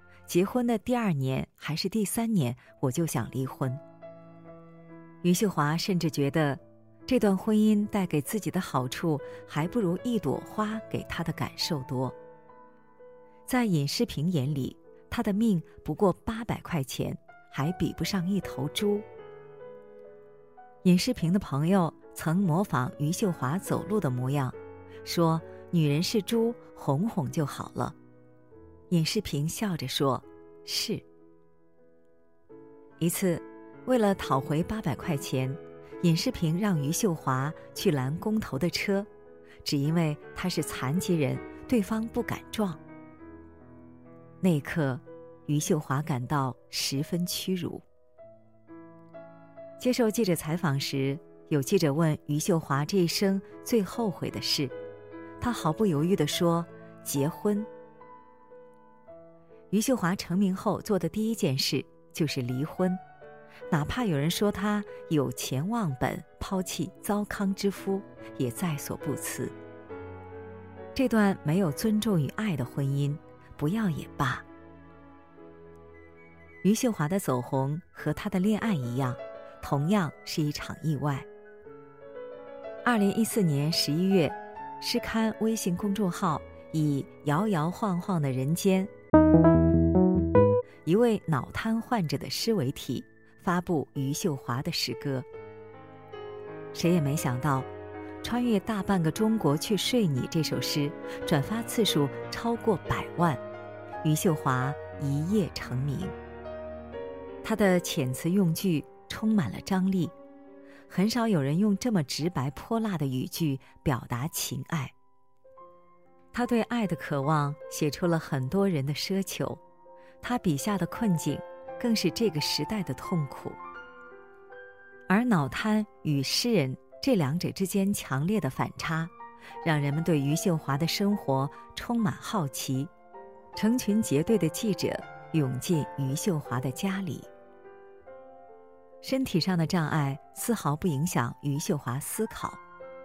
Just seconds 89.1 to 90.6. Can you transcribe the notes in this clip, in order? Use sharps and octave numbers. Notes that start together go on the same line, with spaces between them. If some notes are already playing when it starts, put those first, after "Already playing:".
E2 D#4
E3
E4
E2
E2
F#3
E2
G#2 B4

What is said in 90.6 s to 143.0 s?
一位脑瘫患者的诗为题。发布余秀华的诗歌，谁也没想到，穿越大半个中国去睡你这首诗，转发次数超过百万，余秀华一夜成名。他的遣词用句充满了张力，很少有人用这么直白泼辣的语句表达情爱。他对爱的渴望写出了很多人的奢求，他笔下的困境。更是这个时代的痛苦，而脑瘫与诗人这两者之间强烈的反差，让人们对余秀华的生活充满好奇，成群结队的记者涌进余秀华的家里。身体上的障碍丝毫不影响余秀华思考，